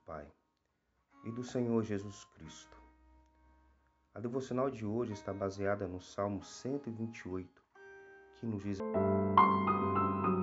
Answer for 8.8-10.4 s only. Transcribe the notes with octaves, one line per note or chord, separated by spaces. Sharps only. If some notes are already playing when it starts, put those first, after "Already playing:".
Already playing: A3 C5
G2 E5
G2 C6
D#6
G2
E6
F#3 D#6